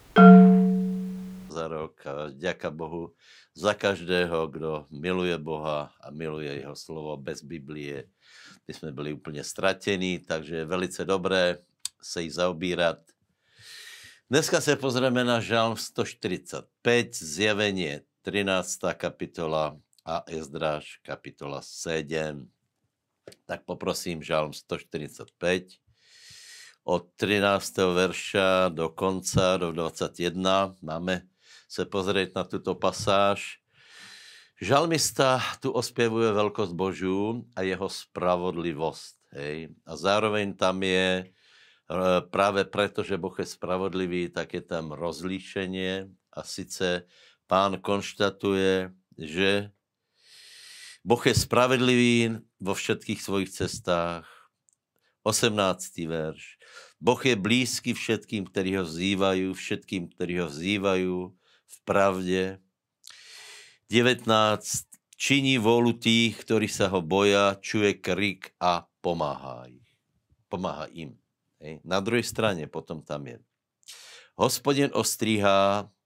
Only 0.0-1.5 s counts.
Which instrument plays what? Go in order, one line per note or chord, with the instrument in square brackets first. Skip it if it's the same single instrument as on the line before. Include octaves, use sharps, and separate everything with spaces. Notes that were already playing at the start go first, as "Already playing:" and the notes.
[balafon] F#3 A4